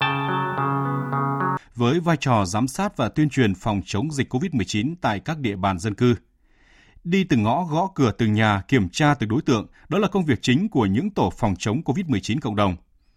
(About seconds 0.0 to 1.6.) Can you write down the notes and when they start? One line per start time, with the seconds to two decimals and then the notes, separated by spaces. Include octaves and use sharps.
0.01 C#3 G5 A5
0.29 F#3
0.58 C#3
0.85 B3
1.13 C#3
1.40 F#3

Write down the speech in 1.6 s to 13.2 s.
với vai trò giám sát và tuyên truyền phòng chống dịch COVID-19 tại các địa bàn dân cư. Đi từng ngõ gõ cửa từng nhà kiểm tra từng đối tượng, đó là công việc chính của những tổ phòng chống COVID-19 cộng đồng.